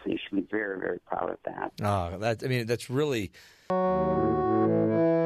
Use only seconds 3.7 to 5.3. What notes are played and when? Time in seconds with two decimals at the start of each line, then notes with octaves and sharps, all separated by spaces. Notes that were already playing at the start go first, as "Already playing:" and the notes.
Already playing: F#3 F#4
3.83 D#2
4.09 A2
4.36 A2
4.61 E3
4.87 E3 E4